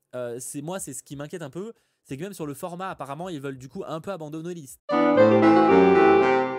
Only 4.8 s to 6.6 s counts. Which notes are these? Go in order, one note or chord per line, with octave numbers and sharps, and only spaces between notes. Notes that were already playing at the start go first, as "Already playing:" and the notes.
E3 B3 D4 D5
A2 C5
G4
E3 A3 C4 E4
F#4
F#2 G4
E3 A3 C4
C3